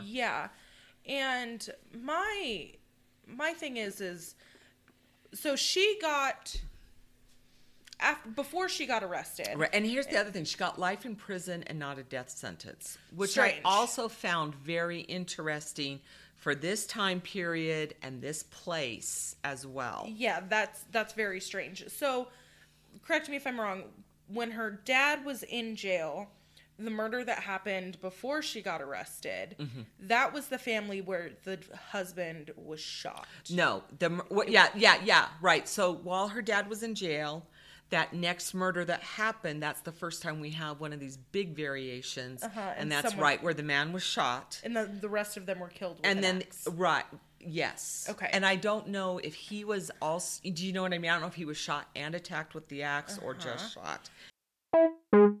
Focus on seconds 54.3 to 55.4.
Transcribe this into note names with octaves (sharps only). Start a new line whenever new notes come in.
E4
G#3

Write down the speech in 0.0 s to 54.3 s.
Yeah. And my my thing is is so she got after before she got arrested. Right, And here's the other thing: she got life in prison and not a death sentence, which Strange. I also found very interesting for this time period and this place as well. Yeah, that's that's very strange. So, correct me if I'm wrong. When her dad was in jail, the murder that happened before she got arrested, Mm-hmm. that was the family where the husband was shot. No, the what, yeah, yeah, yeah, right. So while her dad was in jail, that next murder that happened, that's the first time we have one of these big variations, Uh-huh, and, and that's someone- right where the man was shot, And the the rest of them were killed with and an then axe. right, yes, Okay. And I don't know if he was also. Do you know what I mean? I don't know if he was shot and attacked with the axe or just shot.